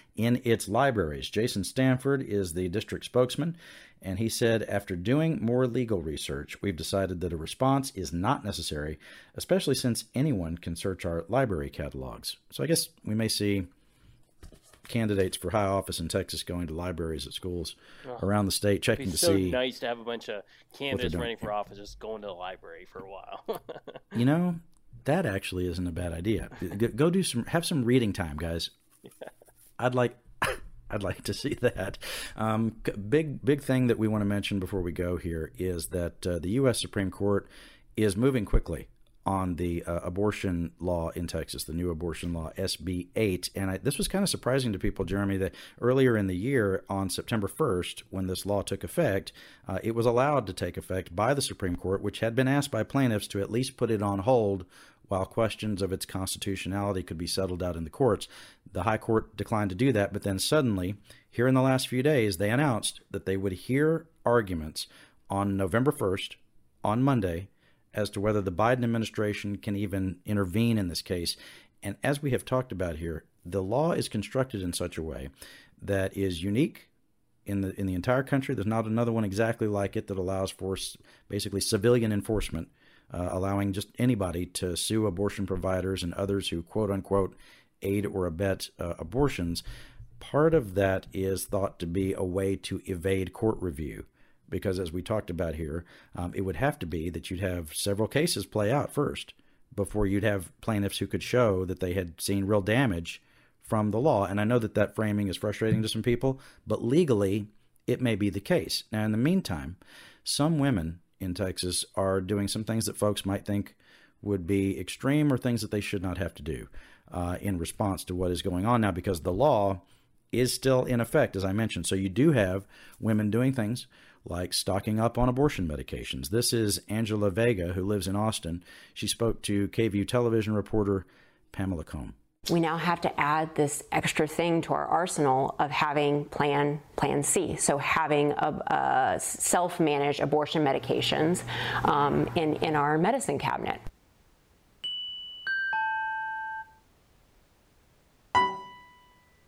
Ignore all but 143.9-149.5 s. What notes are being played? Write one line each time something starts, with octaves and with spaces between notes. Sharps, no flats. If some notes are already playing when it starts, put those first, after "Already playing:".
F#7
G6
A5
B5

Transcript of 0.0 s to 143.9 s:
in its libraries. Jason Stanford is the district spokesman, and he said, After doing more legal research, we've decided that a response is not necessary, especially since anyone can search our library catalogs. So I guess we may see candidates for high office in Texas going to libraries at schools oh, around the state, checking to so see. Nice to have a bunch of candidates running for office just going to the library for a while. you know, that actually isn't a bad idea. Go do some, have some reading time, guys. Yeah. I'd like. I'd like to see that. Um, big, big thing that we want to mention before we go here is that uh, the U.S. Supreme Court is moving quickly on the uh, abortion law in Texas, the new abortion law, SB 8. And I, this was kind of surprising to people, Jeremy, that earlier in the year, on September 1st, when this law took effect, uh, it was allowed to take effect by the Supreme Court, which had been asked by plaintiffs to at least put it on hold while questions of its constitutionality could be settled out in the courts. The High Court declined to do that, but then suddenly, here in the last few days, they announced that they would hear arguments on November 1st, on Monday, as to whether the Biden administration can even intervene in this case. And as we have talked about here, the law is constructed in such a way that is unique in the in the entire country. There's not another one exactly like it that allows for basically civilian enforcement, uh, allowing just anybody to sue abortion providers and others who quote unquote aid or abet uh, abortions. Part of that is thought to be a way to evade court review because as we talked about here, um, it would have to be that you'd have several cases play out first before you'd have plaintiffs who could show that they had seen real damage from the law. And I know that that framing is frustrating to some people, but legally, it may be the case. Now, in the meantime, some women in Texas are doing some things that folks might think would be extreme or things that they should not have to do uh, in response to what is going on now because the law is still in effect, as I mentioned. So you do have women doing things like stocking up on abortion medications. This is Angela Vega, who lives in Austin. She spoke to KVUE television reporter Pamela Comme we now have to add this extra thing to our arsenal of having plan plan c. So having a, a self-managed abortion medications um, in, in our medicine cabinet.